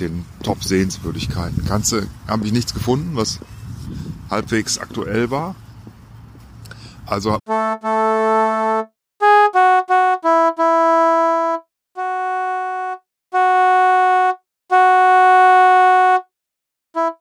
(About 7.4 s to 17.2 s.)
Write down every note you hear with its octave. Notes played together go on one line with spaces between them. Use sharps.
A3 A4
A3 A4
G#4
F#4
F#4
E4
E4
F#4
F#4
F#4
E4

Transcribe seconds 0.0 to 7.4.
den Top-Sehenswürdigkeiten. Du, habe ich nichts gefunden, was halbwegs aktuell war. Also